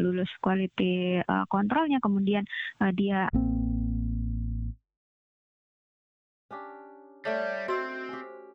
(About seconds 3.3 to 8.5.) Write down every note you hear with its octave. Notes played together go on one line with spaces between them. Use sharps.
A1 A#3 C4
C#4 D4 G4
G3 A3 D4 C#5 D5
C4 F#4 C5 D#5 E6
C#4 G4